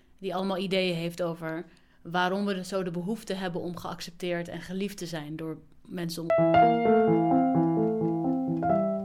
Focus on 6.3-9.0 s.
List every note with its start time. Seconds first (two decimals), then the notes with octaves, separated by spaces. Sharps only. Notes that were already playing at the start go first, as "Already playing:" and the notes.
Already playing: E5
6.38 E3
6.54 F5
6.62 A#3
6.85 A3
7.08 E3
7.31 C4
7.55 E3
7.77 A3
8.01 E3
8.24 C4
8.47 E3
8.63 F5
8.69 G3 E5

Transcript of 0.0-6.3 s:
die allemaal ideeën heeft over waarom we zo de behoefte hebben om geaccepteerd en geliefd te zijn door mensen om